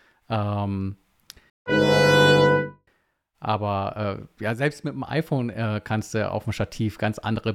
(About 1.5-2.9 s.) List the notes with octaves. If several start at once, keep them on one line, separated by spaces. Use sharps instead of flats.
G1 G#2 B4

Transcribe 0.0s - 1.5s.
Ähm,